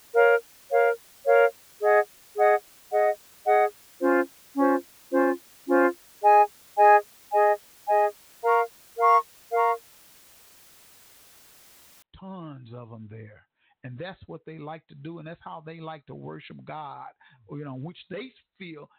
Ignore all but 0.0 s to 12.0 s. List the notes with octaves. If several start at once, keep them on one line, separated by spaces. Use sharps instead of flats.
A#4 C#5 F5
A#4 C#5 F5
A#4 C#5 F5
G#4 D#5 F#5
G#4 D#5 F#5
G#4 D#5 F#5
G#4 D#5 F#5
C#4 F4 C5
C#4 F4 C5
C#4 F4 C5
C#4 F4 C5
G#4 D#5 G#5
G#4 D#5 G#5
G#4 D#5 G#5
G#4 D#5 G#5
A#4 F5 A#5 C#6
A#4 F5 A#5 C#6
A#4 F5 A#5 C#6